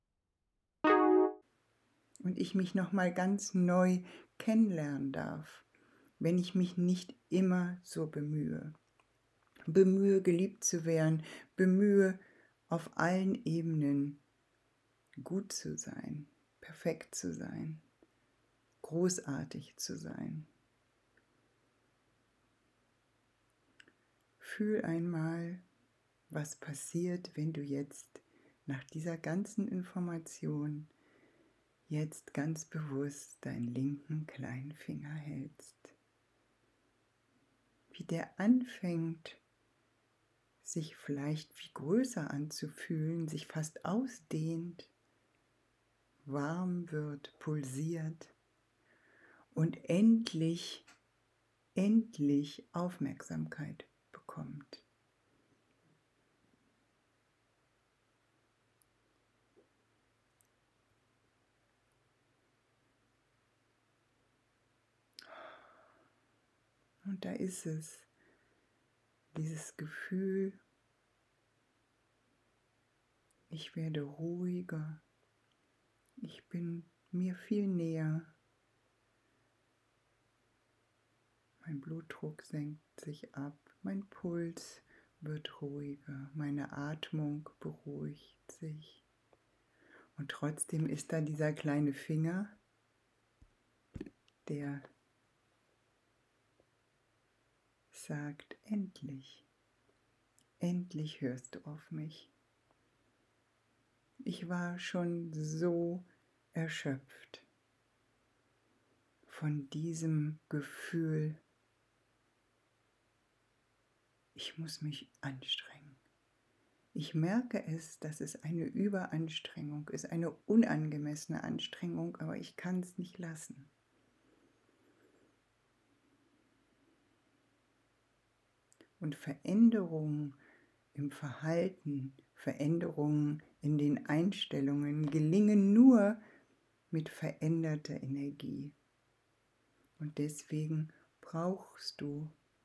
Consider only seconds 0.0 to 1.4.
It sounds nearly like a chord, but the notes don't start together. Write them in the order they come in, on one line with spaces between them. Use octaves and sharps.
D#4 F#4 G#4